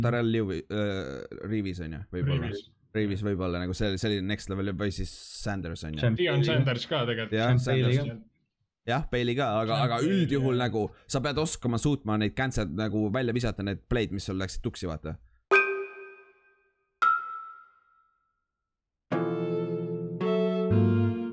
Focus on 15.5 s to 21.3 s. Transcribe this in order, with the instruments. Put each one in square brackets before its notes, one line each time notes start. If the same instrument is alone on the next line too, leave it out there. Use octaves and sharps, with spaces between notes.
[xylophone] G4 D#6 G6 D7 D#7
E6 F6
[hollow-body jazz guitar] B2 E3 F3 [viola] A4
[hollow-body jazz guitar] F#3 [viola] A4 E5
[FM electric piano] G#2 [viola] A#3 F4